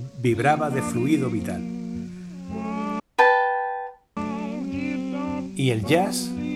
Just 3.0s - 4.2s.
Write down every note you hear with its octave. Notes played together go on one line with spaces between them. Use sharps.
B4 G5 A5